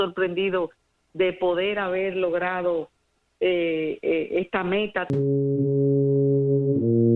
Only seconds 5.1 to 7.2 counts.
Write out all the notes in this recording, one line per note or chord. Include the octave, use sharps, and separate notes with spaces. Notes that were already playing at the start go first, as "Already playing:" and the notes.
Already playing: C#3
C#3
A#2